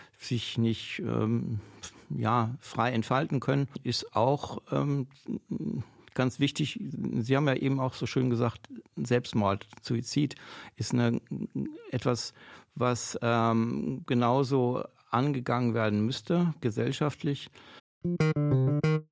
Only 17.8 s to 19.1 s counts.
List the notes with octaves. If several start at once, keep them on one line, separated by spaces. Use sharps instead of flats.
F3
D#3
D3
C3
D3
D#3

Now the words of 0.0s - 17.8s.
sich nicht ähm, ja frei entfalten können, ist auch ähm, ganz wichtig. Sie haben ja eben auch so schön gesagt, Selbstmord, Suizid ist eine, etwas, was ähm, genauso angegangen werden müsste gesellschaftlich